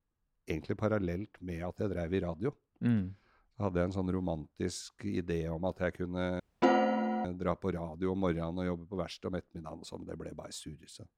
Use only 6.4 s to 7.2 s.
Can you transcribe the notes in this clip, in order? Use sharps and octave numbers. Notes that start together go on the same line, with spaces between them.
A3 C4 C#4 F4 C5 F#5